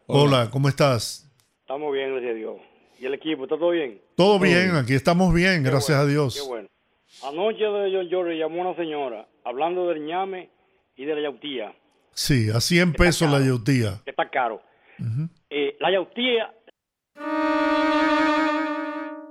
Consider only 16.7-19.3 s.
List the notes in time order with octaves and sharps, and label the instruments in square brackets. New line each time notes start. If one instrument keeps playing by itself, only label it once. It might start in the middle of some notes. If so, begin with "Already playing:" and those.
[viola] D4 D#4